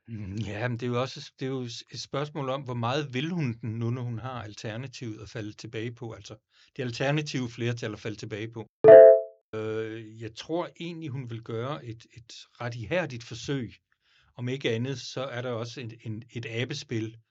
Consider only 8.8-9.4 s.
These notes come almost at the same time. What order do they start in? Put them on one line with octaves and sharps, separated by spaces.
A4 E5 C5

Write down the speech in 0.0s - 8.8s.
Mm, ja, men det er jo også det er jo et spørgsmål om, hvor meget vil hun den nu, når hun har alternativet at falde tilbage på, altså det alternative flertal at falde tilbage på.